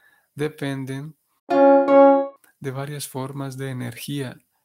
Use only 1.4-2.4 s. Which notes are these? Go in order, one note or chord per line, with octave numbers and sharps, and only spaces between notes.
C#4 F4
C#4 C#5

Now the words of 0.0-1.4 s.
dependen